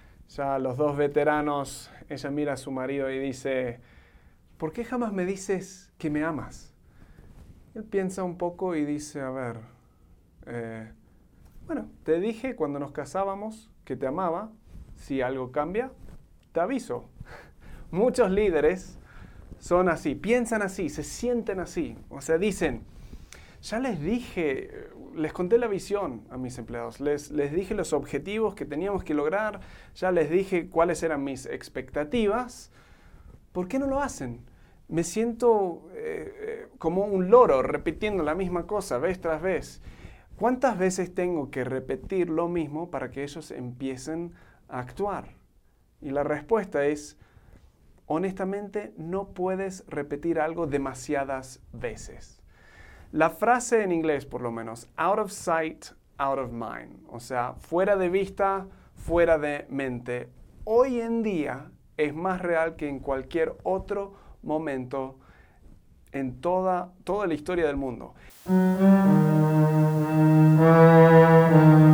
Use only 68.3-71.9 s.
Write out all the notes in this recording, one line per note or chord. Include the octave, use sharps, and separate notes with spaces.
F#3
G3
D#3
D#3
E3
D#3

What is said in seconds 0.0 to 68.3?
ya los dos veteranos, ella mira a su marido y dice, ¿por qué jamás me dices que me amas? Él piensa un poco y dice, a ver, eh, bueno, te dije cuando nos casábamos que te amaba, si algo cambia, te aviso. Muchos líderes son así, piensan así, se sienten así, o sea, dicen, ya les dije, les conté la visión a mis empleados, les, les dije los objetivos que teníamos que lograr, ya les dije cuáles eran mis expectativas, ¿por qué no lo hacen? me siento eh, eh, como un loro repitiendo la misma cosa vez tras vez. ¿Cuántas veces tengo que repetir lo mismo para que ellos empiecen a actuar? Y la respuesta es, honestamente, no puedes repetir algo demasiadas veces. La frase en inglés, por lo menos, out of sight, out of mind, o sea, fuera de vista, fuera de mente, hoy en día es más real que en cualquier otro momento en toda, toda la historia del mundo.